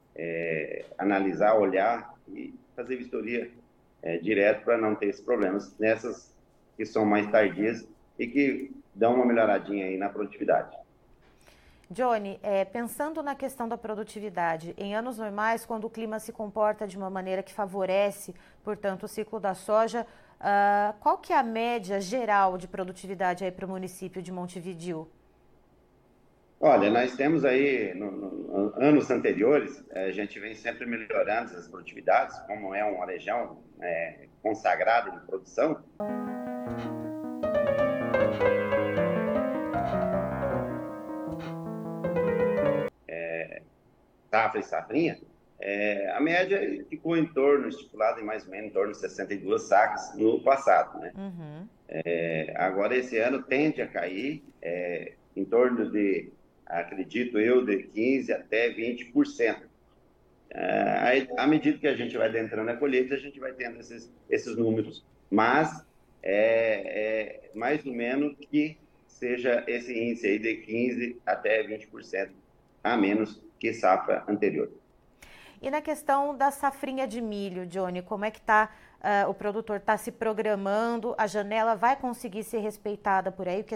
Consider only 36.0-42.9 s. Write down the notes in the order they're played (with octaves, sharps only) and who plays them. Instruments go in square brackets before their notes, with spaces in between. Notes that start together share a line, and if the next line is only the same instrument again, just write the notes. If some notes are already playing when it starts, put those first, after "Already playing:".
Already playing: [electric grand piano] G#3 [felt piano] D#5 G5 G#5
[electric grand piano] B3
B3
B3
A#2
D#4
D#4
B3
[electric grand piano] A3 [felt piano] D#5
[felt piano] D5
[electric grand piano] A#2 [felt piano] C#5
[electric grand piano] C4 [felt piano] D5
[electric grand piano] A#2
[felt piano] C5
[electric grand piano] G#2 [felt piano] C#5
[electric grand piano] G#2 [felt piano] B4
[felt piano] C5
[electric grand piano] G#3
[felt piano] C#5
[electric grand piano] G#2
[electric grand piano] F3 [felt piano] D5
[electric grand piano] A3
[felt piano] D5
[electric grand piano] C4 [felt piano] D#5
[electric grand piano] D#4
[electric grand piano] C2 [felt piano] F5
[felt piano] E5
[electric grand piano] F#3 [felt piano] D#5
[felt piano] E5
[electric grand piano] C2 [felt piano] D5
[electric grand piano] C2
[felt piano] C#5
[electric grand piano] B2 [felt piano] C5
[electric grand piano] D#4
D#4
D#4
E3
E3
A3
E3
[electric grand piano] F3 [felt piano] C5
[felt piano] B4
[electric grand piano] G#3 [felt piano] A#4
[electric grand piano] G#3 [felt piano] B4
[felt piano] D5
[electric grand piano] D3 [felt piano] C#5